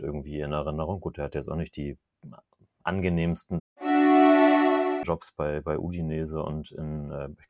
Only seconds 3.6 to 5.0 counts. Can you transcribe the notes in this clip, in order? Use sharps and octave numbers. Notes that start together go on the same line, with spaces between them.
D4 F#4 E5